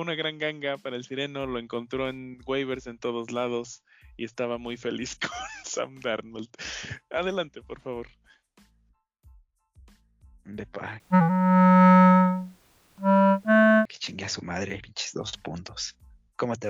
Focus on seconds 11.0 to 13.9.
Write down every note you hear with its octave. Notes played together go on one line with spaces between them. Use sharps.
F#3
E3
F#3
G3
A3